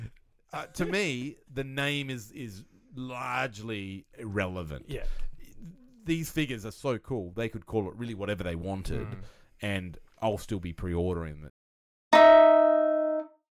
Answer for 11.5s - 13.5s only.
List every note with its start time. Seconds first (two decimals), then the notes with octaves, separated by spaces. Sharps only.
12.13 D#4 E5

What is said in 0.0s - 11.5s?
Uh, to me, the name is is largely irrelevant. Yeah. These figures are so cool; they could call it really whatever they wanted, and I'll still be pre-ordering them.